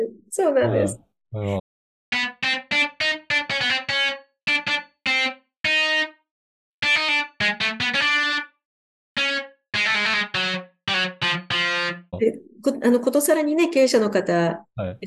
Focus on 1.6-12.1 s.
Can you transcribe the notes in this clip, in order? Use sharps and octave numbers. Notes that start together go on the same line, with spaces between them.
B3
C4
D4
D#4
D4
C#4
B3
C4
C#4
D4
D4
C4
D#4
D4
D#4
D4
G#3
A3
B3
C#4
D4
C#4
G#3
A3
G#3
A3
G#3
F#3
G3
F#3
F3
F3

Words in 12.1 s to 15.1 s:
うんでこあの、ことさらにね、経営者の方、はい。